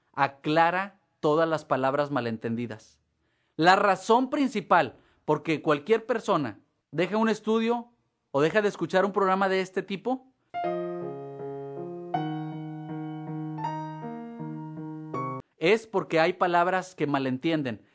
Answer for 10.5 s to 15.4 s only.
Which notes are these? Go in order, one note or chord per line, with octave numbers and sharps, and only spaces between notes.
F5
F3 D#5
C#3
C#3
F3
D#3 F#5
D#3
D#3
D#3
A5
D#4 A#5
A#3
D#3
D#3
C3 C#6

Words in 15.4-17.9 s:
es porque hay palabras que malentienden.